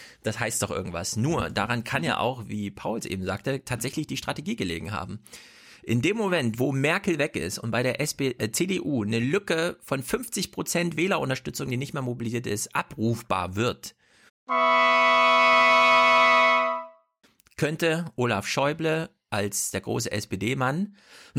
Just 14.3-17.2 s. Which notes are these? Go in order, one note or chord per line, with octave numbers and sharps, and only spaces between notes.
B3 E5 B5 C#6 D#6